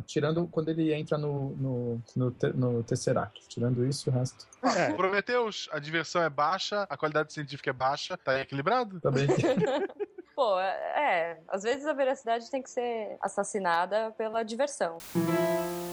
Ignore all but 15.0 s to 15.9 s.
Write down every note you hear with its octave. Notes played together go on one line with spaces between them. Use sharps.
E3
F3 E4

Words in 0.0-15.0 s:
Tirando quando ele entra no no, no, no, no Tesseract. Tirando isso, o resto. É. Prometeus, a diversão é baixa, a qualidade científica é baixa, tá equilibrado? Também. Pô, é, às vezes a veracidade tem que ser assassinada pela diversão.